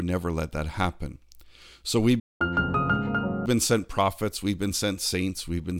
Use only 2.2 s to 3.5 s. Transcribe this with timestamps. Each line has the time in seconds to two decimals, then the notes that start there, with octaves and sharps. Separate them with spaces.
2.41 F2 F6
2.57 F#1 F6
2.74 C#3 D#6
2.90 G#2 F6
3.07 A#3
3.15 F6
3.23 F#3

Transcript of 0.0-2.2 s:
never let that happen. So we've